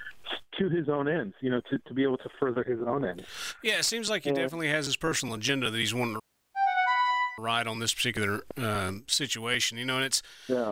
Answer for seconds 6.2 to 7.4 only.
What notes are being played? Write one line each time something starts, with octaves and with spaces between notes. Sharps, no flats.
G5
F#5
F#5
B5
B5